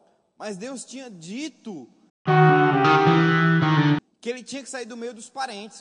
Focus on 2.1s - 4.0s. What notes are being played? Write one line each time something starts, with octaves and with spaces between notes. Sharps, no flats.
D#3 F#4
D3
C#3 G4
D#3
E3
D#3
D3